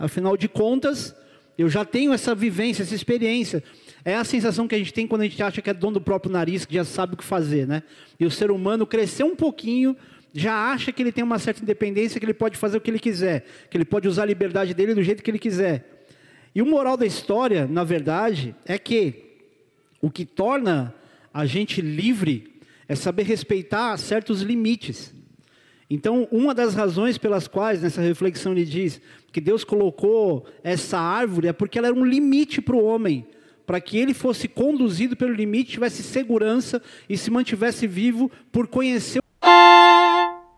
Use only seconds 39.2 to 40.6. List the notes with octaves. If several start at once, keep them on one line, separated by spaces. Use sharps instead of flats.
F4 A5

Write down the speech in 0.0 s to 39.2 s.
Afinal de contas, eu já tenho essa vivência, essa experiência. É a sensação que a gente tem quando a gente acha que é dono do próprio nariz, que já sabe o que fazer, né? E o ser humano cresceu um pouquinho, já acha que ele tem uma certa independência, que ele pode fazer o que ele quiser, que ele pode usar a liberdade dele do jeito que ele quiser. E o moral da história, na verdade, é que o que torna a gente livre é saber respeitar certos limites. Então, uma das razões pelas quais nessa reflexão ele diz que Deus colocou essa árvore é porque ela era um limite para o homem, para que ele fosse conduzido pelo limite, tivesse segurança e se mantivesse vivo por conhecer